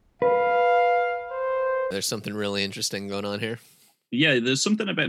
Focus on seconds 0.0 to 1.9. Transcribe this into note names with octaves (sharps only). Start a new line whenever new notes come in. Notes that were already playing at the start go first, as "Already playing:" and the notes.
B4 F5
C5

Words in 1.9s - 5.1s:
there's something really interesting going on here. Yeah, there's something about